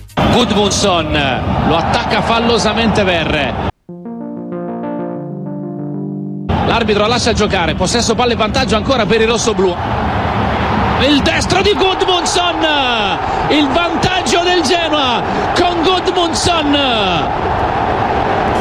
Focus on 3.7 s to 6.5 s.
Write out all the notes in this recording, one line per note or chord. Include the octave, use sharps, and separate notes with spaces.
F3
A#3
D4
F3
F3
A#3
D4
F3
D3
G3
D4
F4
D3
G3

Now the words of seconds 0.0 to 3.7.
Gudmundsson lo attacca fallosamente Verre,